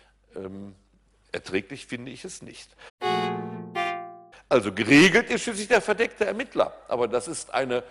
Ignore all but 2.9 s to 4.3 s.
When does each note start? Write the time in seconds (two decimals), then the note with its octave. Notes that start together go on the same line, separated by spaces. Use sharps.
3.01 A#2 F3 A3 F#4 G#4
3.75 F4 G4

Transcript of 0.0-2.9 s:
Ähm, erträglich finde ich es nicht.